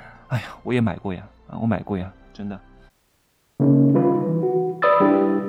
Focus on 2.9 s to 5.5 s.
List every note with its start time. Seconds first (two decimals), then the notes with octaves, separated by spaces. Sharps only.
3.60 C#3 A#3 C#4 D#4
3.94 D#3 G3 D#4 F4 B4
4.27 E3
4.43 F#4
4.82 B4 D5 B5 D#6 E6 A6
5.00 G3 D4 E4 G4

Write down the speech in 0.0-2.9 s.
哎呀，我也买过呀，啊，我买过呀，真的，